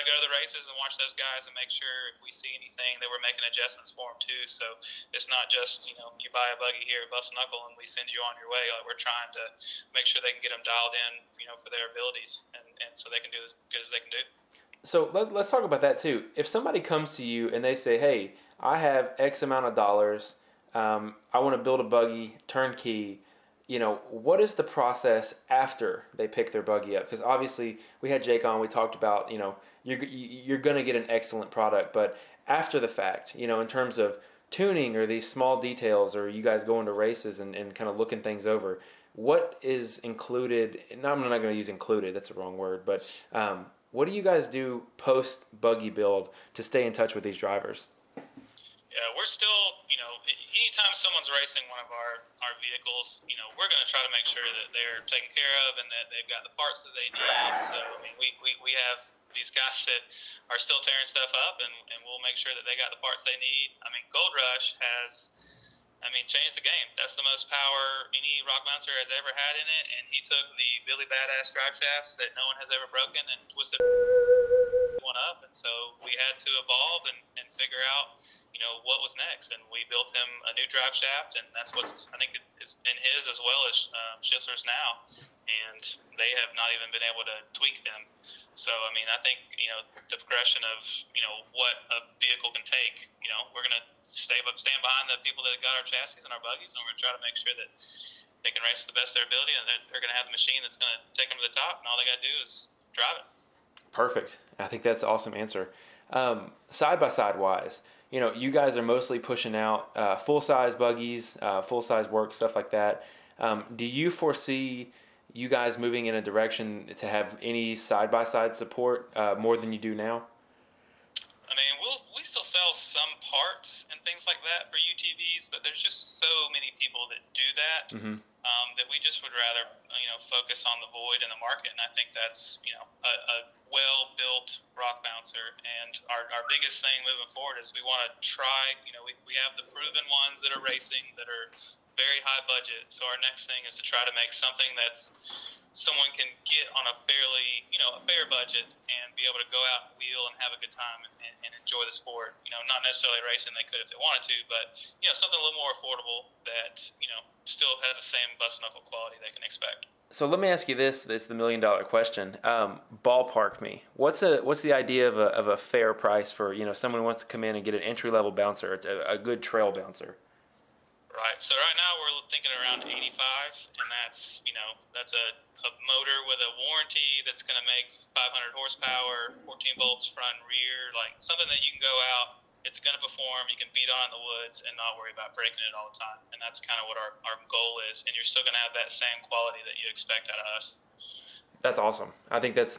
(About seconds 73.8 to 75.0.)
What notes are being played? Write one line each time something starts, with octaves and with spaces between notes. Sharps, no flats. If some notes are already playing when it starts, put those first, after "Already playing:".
Already playing: B4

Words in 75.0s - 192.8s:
one up, and so we had to evolve and, and figure out, you know, what was next, and we built him a new drive shaft, and that's what's I think is in his as well as um, Schissler's now, and they have not even been able to tweak them. So I mean, I think you know the progression of you know what a vehicle can take. You know, we're gonna stay stand behind the people that got our chassis and our buggies, and we're going to try to make sure that they can race to the best of their ability, and they're, they're going to have the machine that's going to take them to the top, and all they got to do is drive it. Perfect. I think that's an awesome answer. Um, side by side wise, you know, you guys are mostly pushing out uh, full size buggies, uh, full size work, stuff like that. Um, do you foresee you guys moving in a direction to have any side by side support uh, more than you do now? I mean, we'll we still sell some parts and things like that for UTVs, but there's just so many people that do that mm-hmm. um, that we just would rather you know focus on the void in the market, and I think that's you know a, a well built rock bouncer. And our, our biggest thing moving forward is we want to try. You know, we we have the proven ones that are racing that are very high budget. So our next thing is to try to make something that's someone can get on a fairly, you know, a fair budget and be able to go out and wheel and have a good time and, and, and enjoy the sport. You know, not necessarily racing they could if they wanted to, but you know, something a little more affordable that you know still has the same bust knuckle quality they can expect. So let me ask you this: This is the million dollar question. Um, ballpark me. What's a what's the idea of a, of a fair price for you know someone who wants to come in and get an entry level bouncer, a, a good trail bouncer? Right. So right now we're thinking around 85, and that's you know that's a, a motor with a warranty that's going to make 500 horsepower, 14 bolts front rear, like something that you can go out. It's going to perform. You can beat on in the woods and not worry about breaking it all the time. And that's kind of what our, our goal is. And you're still going to have that same quality that you expect out of us. That's awesome. I think that's